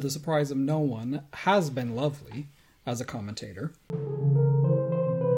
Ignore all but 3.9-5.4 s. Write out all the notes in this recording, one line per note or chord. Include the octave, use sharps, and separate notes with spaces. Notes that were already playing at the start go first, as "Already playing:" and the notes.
Already playing: C#3 E3 A4
G#4
C#3
A#4
E3 C5
C5
C3
B4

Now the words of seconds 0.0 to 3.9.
the surprise of no one, has been lovely as a commentator.